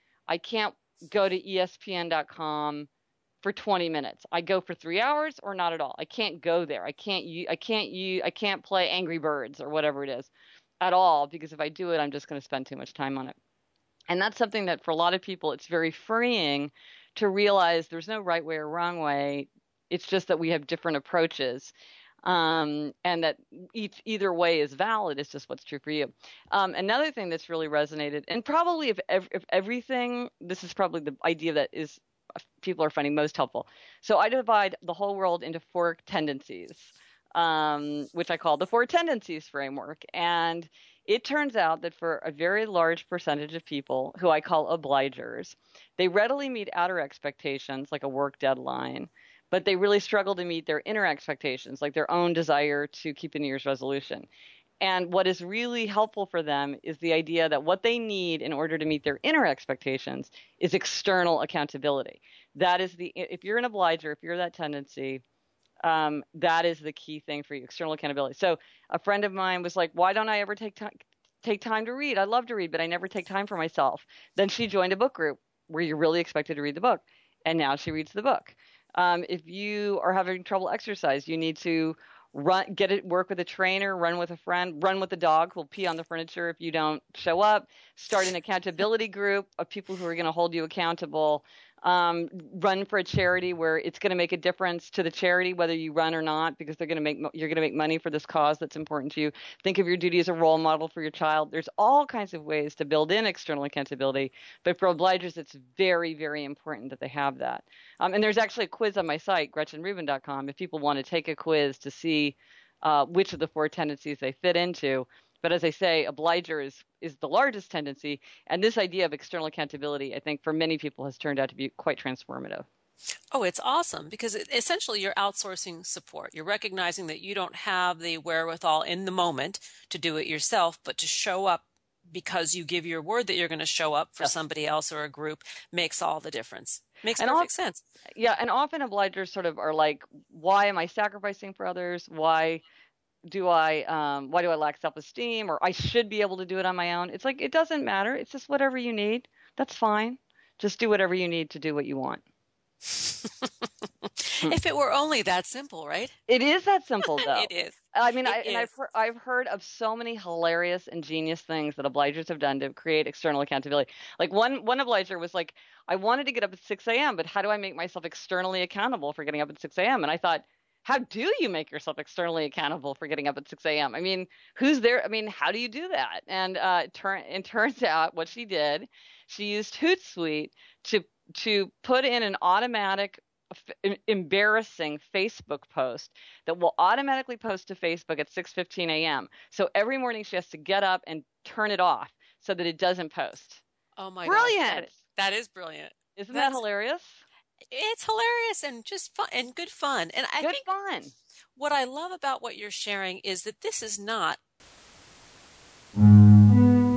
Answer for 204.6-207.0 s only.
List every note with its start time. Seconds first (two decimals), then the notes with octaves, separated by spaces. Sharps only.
205.97 G#2
206.47 B3